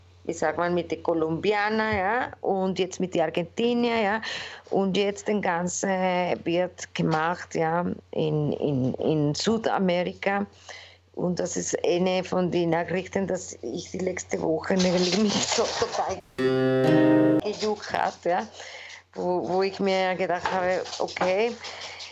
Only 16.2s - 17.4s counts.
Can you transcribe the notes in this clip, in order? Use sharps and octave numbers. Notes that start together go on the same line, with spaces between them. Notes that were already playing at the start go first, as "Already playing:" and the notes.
C3
D#3 G#3 D#4